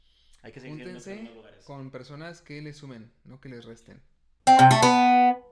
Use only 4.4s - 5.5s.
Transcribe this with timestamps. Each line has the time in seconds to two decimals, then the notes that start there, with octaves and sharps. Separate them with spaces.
4.47 C4
4.59 C3
4.71 A3
4.83 B3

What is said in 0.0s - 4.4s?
Hay que seguir siendo en los Júntense lugares. con personas que les sumen, no que les resten.